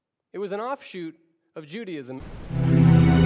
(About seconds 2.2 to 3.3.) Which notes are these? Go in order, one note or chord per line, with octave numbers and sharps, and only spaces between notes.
E2 C3 E3
F#5